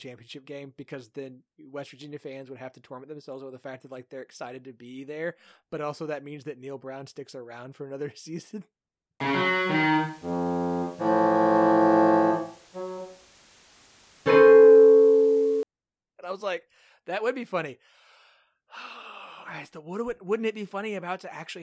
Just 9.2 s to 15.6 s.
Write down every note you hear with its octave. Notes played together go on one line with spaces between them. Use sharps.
C#3
F#3
D#3
F2
A2 E3 F3
F#3
C#4 A4 C5 B5 A#6 D#7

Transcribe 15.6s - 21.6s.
And I was like, that would be funny. Guys, the would wouldn't it be funny about to actually